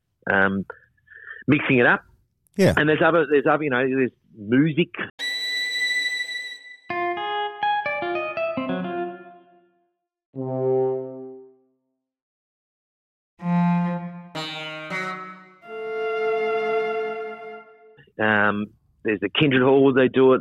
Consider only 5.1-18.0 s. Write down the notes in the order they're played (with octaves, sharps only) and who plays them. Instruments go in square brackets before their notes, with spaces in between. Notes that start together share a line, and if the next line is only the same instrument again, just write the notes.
[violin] B6
[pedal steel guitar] F4
G#4
G#5
D5
F4
D#5
E5
C4
F#3
F4
[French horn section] C3
[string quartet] F3
[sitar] D#3
F#3
[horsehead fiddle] A3 F5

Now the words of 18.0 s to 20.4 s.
Um, there's the Kindred Hall where they do it.